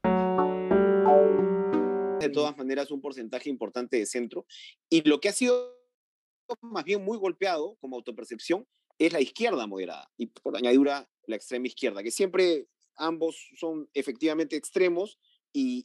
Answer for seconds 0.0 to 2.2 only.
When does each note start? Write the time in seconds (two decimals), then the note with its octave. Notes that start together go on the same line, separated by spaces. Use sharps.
0.04 F#3 A3
0.38 D4 F#4 A4
0.71 G3 A3
1.05 D4 F#4 A4
1.39 F#3
1.73 B3 D#4